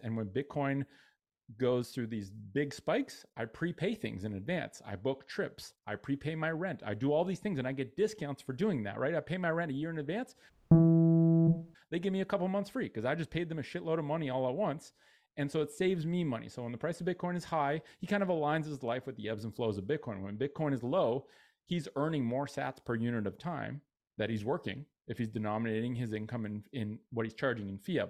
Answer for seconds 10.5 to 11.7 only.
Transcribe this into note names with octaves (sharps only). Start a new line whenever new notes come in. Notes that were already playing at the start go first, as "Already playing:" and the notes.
E3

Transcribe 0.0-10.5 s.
And when Bitcoin goes through these big spikes, I prepay things in advance. I book trips. I prepay my rent. I do all these things and I get discounts for doing that, right? I pay my rent a year in advance.